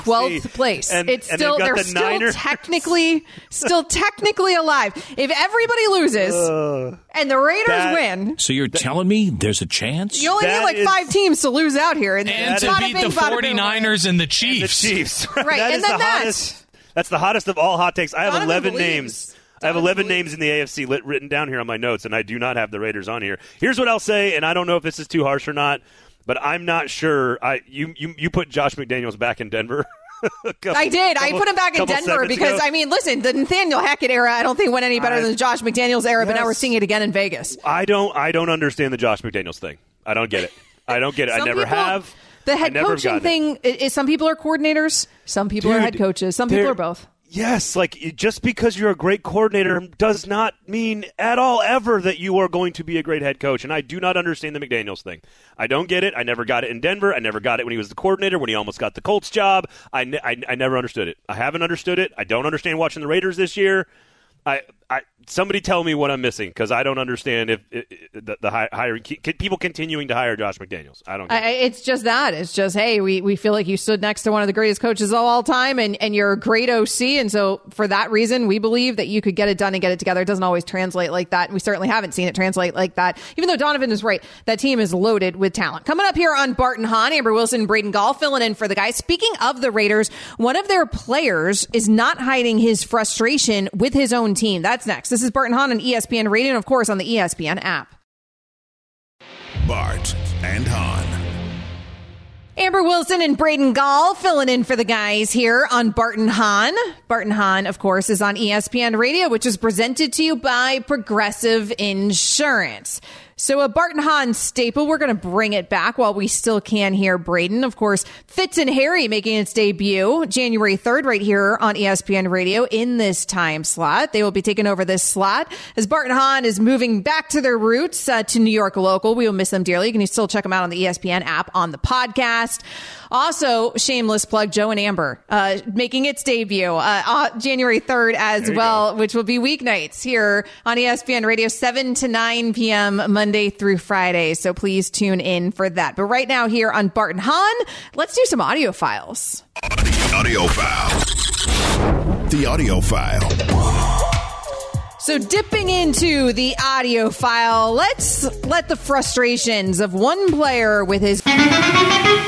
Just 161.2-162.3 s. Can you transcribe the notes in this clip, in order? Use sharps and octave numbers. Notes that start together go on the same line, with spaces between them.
C#4
D4
E4
F4
F#4
G4
G#4